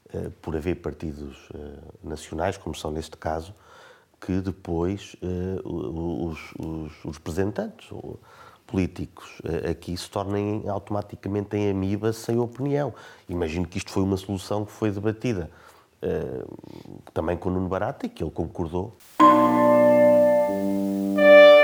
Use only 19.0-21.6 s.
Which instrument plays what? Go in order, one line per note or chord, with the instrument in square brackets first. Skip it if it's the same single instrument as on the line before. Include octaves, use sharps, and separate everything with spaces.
[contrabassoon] B1 [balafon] D#4 C6 [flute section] D5 F5 A5
[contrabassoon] G2
[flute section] A4 F#5 [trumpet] D5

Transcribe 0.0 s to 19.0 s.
por haver partidos nacionais, como são neste caso, que depois os, os, os representantes políticos aqui se tornem automaticamente em amiba sem opinião. Imagino que isto foi uma solução que foi debatida Uh, também com o Nuno Barata e que ele concordou.